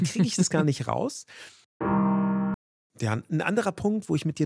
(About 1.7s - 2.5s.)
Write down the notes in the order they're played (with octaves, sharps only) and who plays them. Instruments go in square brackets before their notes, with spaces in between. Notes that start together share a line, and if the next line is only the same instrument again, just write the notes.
[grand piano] C2 C3 D#3 G3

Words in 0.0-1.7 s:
kriege ich das gar nicht raus.